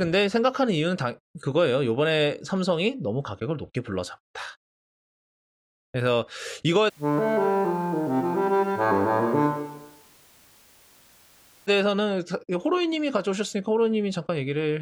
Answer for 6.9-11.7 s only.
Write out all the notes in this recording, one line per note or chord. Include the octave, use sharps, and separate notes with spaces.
D3
A3
G3
F3
D#3
C3
F3
G3
G3
G3
A2
G2
A2
A#2
D3